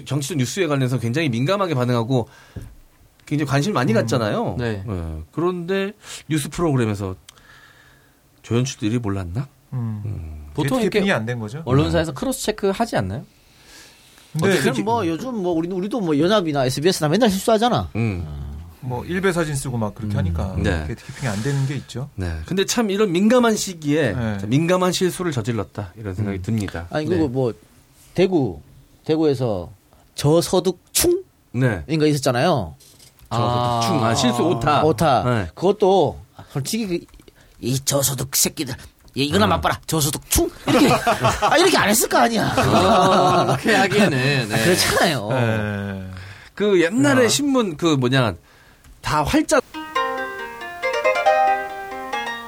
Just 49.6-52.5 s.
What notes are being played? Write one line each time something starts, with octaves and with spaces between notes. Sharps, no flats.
D#4
C4 A#4
G4
A#3
F4
A#3 C5
A#4 D5
G#4 C5 D#5
D5 F5
C4 D#5 G5
G4
G4
C4
A#3 G#5
A#5